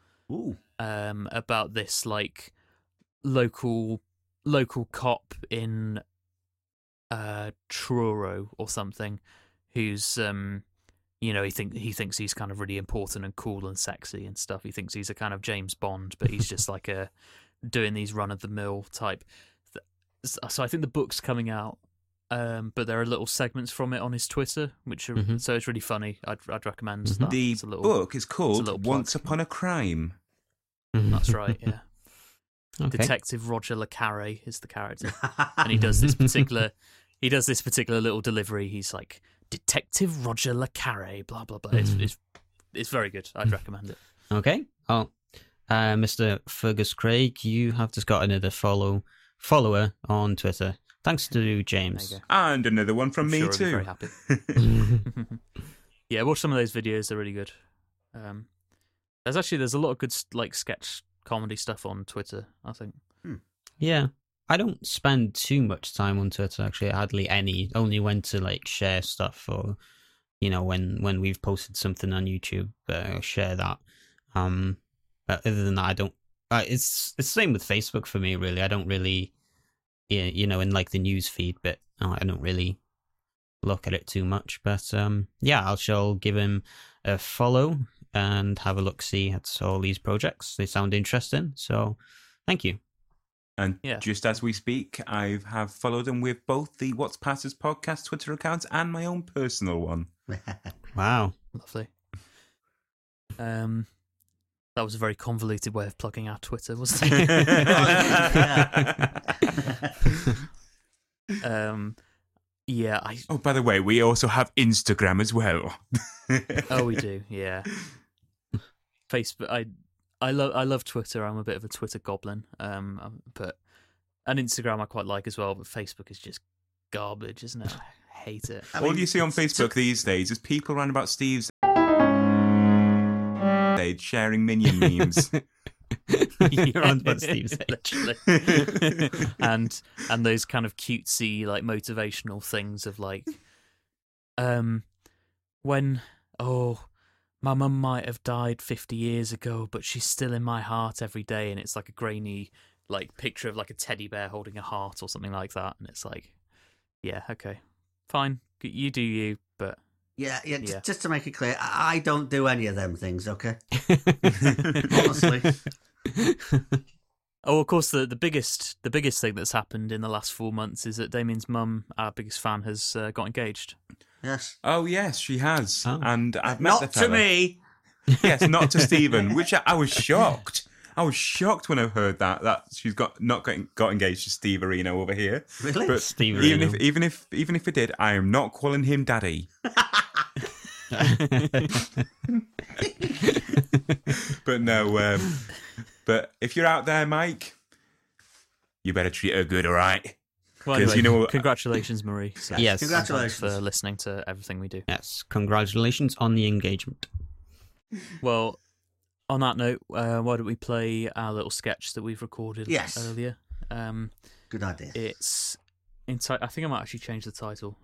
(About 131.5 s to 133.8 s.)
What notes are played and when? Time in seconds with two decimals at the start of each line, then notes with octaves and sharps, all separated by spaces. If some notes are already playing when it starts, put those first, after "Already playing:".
131.63 G4
131.76 E4
131.88 D#4
131.99 G#2 C#4
133.38 G3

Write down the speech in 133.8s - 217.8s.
age sharing minion memes. You're on about Steve's age. Literally. and and those kind of cutesy like motivational things of like um when oh my mum might have died 50 years ago but she's still in my heart every day and it's like a grainy like picture of like a teddy bear holding a heart or something like that and it's like yeah okay fine you do you but Yeah, yeah, Yeah. Just to make it clear, I don't do any of them things. Okay, honestly. Oh, of course, the, the biggest the biggest thing that's happened in the last four months is that Damien's mum, our biggest fan, has uh, got engaged. Yes, oh yes, she has, Oh. and I've met not the to me. Yes, not to Stephen, which I, I was shocked. I was shocked when I heard that that she's got not got, got engaged to Steve Areno over here. Really? But Steve even if even if even if it did, I am not calling him daddy. But no, um, but if you're out there, Mike, you better treat her good, all right? Well, 'Cause anyway, you know- congratulations, Marie. So Yes. Congratulations. for listening to everything we do. yes, congratulations on the engagement. Well, on that note, uh, why don't we play our little sketch that we've recorded Yes. earlier? Um, Good idea. it's in ti- I think I might actually change the title.